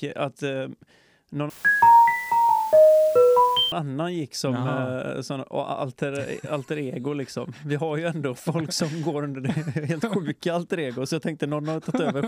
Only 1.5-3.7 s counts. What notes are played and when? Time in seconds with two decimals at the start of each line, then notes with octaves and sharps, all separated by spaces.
1.65 G#6
1.82 A#5
2.07 B6
2.31 A#5
2.49 A5
2.73 D#5
3.16 B4
3.36 B5
3.57 G7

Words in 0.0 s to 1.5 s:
att eh, någon